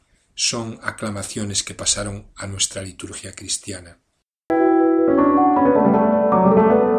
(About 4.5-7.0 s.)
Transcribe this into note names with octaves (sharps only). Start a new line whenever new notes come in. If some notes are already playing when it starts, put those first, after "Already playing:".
Already playing: E4 F#4 B4 G5
F#4
B4
B4
C#4
D4 C#6
F#5
C#4 B5
B3
A3 D5
G3
A3 D5
D5
F#3 D6
G3
A4
A3
B3 D5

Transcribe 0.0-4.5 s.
son aclamaciones que pasaron a nuestra liturgia cristiana.